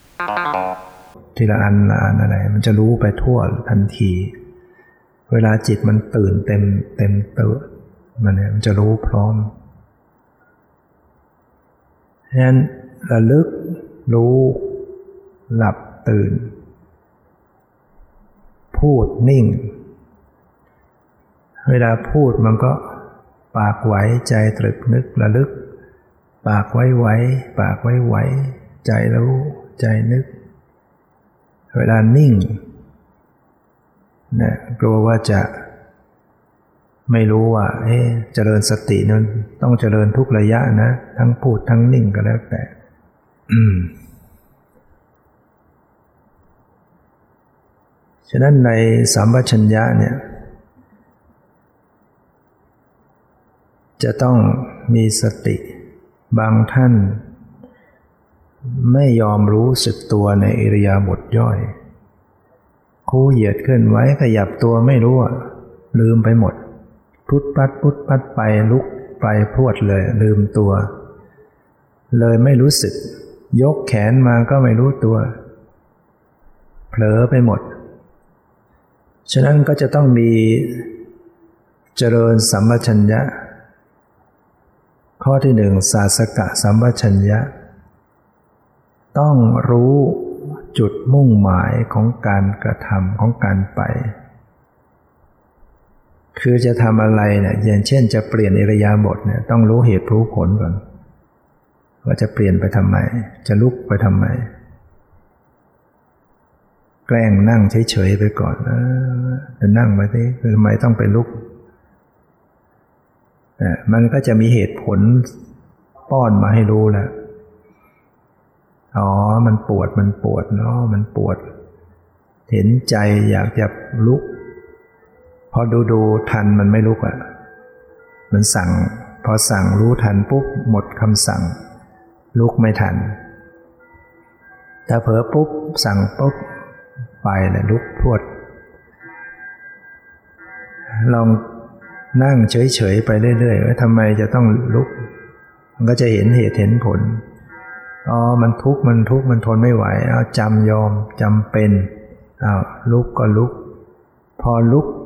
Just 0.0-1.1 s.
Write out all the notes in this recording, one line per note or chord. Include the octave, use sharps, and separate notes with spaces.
F3
G#2
F3
D3
F#2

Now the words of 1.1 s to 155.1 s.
ทีละอันละอันอะไร มันจะรู้ไปทั่วทันทีเวลาจิตมันตื่นเต็มเต็มตัวมันเนี่ยมันจะรู้พร้อมฉะนั้นระลึกรู้หลับตื่นพูดนิ่งเวลาพูดมันก็ปากไหวใจตรึกนึกระลึกปากไว้ไหวปากไว้ไหวใจรู้ใจนึกเวลานิ่งนี่ยกลัวว่าจะไม่รู้ว่า เอ๊เจริญสตินั้นต้องเจริญทุกระยะนะ ทั้งพูดทั้งนิ่งก็แล้วแต่อืมฉะนั้นในสัมปชัญญะเนี่ยจะต้องมีสติบางท่านไม่ยอมรู้สึกตัวในอิริยาบถย่อยคู่เหยียดขึ้นไว้ขยับตัวไม่รู้ลืมไปหมดพุทปัดพุทปัดไปลุกไปพรวดเลย ลืมตัวเลยไม่รู้สึกยกแขนมาก็ไม่รู้ตัวเผลอไปหมดฉะนั้นก็จะต้องมีเจริญสัมปชัญญะข้อที่หนึ่งศาสกะสัมปชัญญะต้องรู้จุดมุ่งหมายของการกระทำของการไปคือจะทำอะไรเนี่ยอย่างเช่น จะเปลี่ยนอิริยาบถเนี่ยต้องรู้เหตุรู้ผลก่อนว่าจะเปลี่ยนไปทำไมจะลุกไปทำไมแกล้งนั่งเฉยๆไปก่อนจะนั่งไปที่ทำไมต้องไปลุกมันก็จะมีเหตุผลป้อนมาให้รู้แล้วอ๋อมันปวด มันปวดเนาะมันปวดเห็นใจอยากจะลุกพอดูดูทันมันไม่ลุกอะ่ะมันสั่งพอสั่งรู้ทันปุ๊บหมดคำสั่งลุกไม่ทันถ้าเผลอปุ๊บสั่งปุ๊บไปเลยลุกพวดลองนั่งเฉยๆไปเรื่อยๆว่าทำไมจะต้องลุกมันก็จะเห็นเหตุเห็นผลอ๋อมันทุกข์มันทุกข์มันทนไม่ไหวเอาจำยอมจำเป็นเอาลุกก็ลุกพอลุก